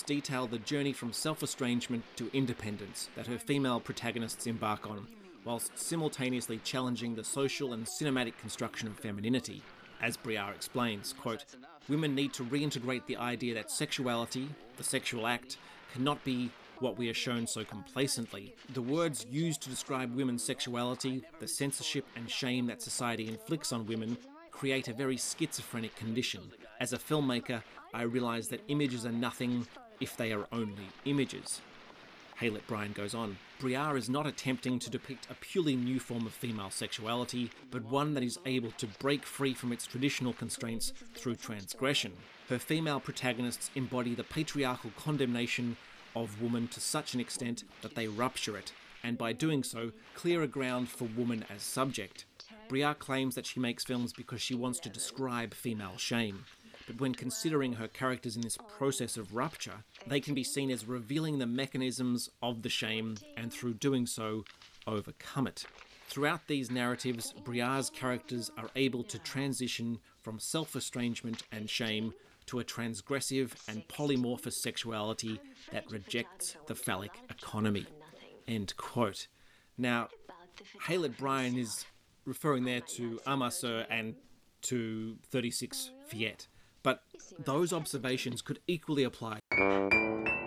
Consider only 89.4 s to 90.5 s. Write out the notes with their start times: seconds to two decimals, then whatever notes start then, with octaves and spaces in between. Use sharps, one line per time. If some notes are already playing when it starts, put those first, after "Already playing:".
89.52 C#7
89.57 G2 D7
89.91 A2 D7
90.26 E7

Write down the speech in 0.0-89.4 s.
detail the journey from self estrangement to independence that her female protagonists embark on, whilst simultaneously challenging the social and cinematic construction of femininity. As Breillat explains, quote, Women need to reintegrate the idea that sexuality, the sexual act, cannot be what we are shown so complacently. The words used to describe women's sexuality, the censorship and shame that society inflicts on women, create a very schizophrenic condition. As a filmmaker, I realise that images are nothing if they are only images. Haylett Bryan goes on. Breillat is not attempting to depict a purely new form of female sexuality, but one that is able to break free from its traditional constraints through transgression. Her female protagonists embody the patriarchal condemnation of woman to such an extent that they rupture it, and by doing so, clear a ground for woman as subject. Breillat claims that she makes films because she wants to describe female shame. But when considering her characters in this process of rupture, they can be seen as revealing the mechanisms of the shame and through doing so, overcome it. Throughout these narratives, Breillat's characters are able to transition from self estrangement and shame to a transgressive and polymorphous sexuality that rejects the phallic economy. End quote. Now, Haylett Bryan is referring there to Âme Sœur and to 36 Fillette. But those observations could equally apply